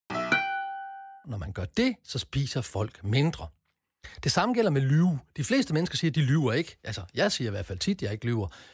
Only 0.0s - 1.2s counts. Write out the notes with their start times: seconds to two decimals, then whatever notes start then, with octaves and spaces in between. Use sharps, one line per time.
0.10 B1 E5
0.32 G5 F#6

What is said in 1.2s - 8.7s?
Når man gør det, så spiser folk mindre. Det samme gælder med lyve. De fleste mennesker siger, at de lyver ikke. Altså, jeg siger i hvert fald tit, at jeg ikke lyver.